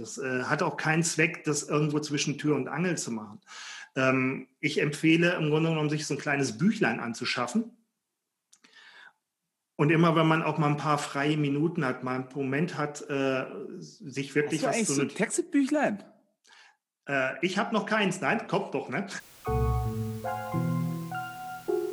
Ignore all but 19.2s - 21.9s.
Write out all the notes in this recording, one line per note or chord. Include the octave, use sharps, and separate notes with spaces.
C2 A#2 A4 F#5 C#6 D#6
A2
C5 F5 F#5 G#5 C6 F6
B2 E3 C6
F#5 F6
F4 F#4 G#4